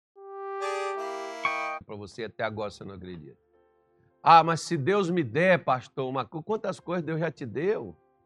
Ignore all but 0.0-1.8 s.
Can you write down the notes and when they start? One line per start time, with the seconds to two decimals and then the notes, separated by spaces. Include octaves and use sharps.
0.18 G4
0.61 G#4 D5 A5
0.97 A#3 E4
1.45 D#5 G5 C#6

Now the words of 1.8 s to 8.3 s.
para você até agora você não acredita? Ah, mas se Deus me der, pastor, uma, quantas coisas Deus já te deu?